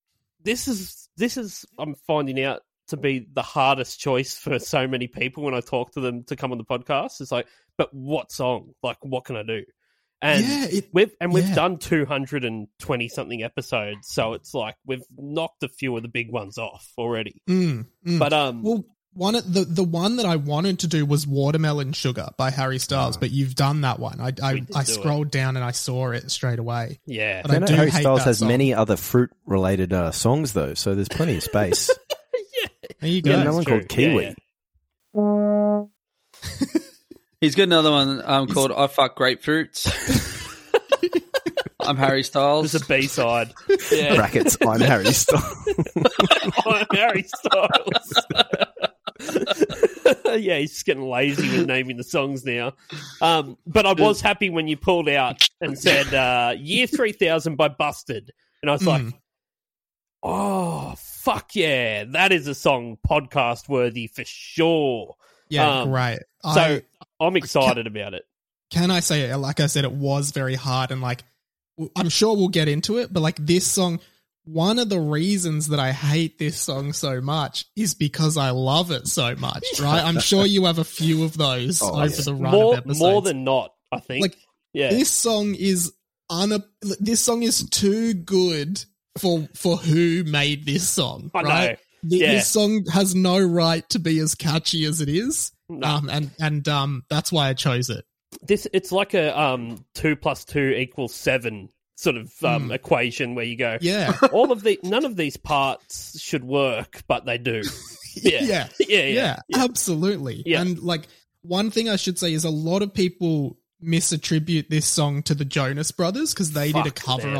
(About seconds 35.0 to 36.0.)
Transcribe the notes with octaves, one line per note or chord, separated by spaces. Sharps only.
G#3